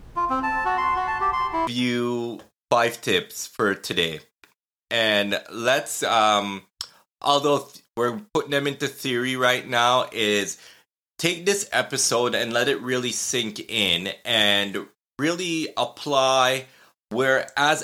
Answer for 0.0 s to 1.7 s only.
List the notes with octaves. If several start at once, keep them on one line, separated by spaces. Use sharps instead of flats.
F4
C4
A5
F#4
C6
F#4
A5
G4
C6
E4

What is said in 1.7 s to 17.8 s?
you five tips for today. And let's, um, although we're putting them into theory right now, is take this episode and let it really sink in and really apply where as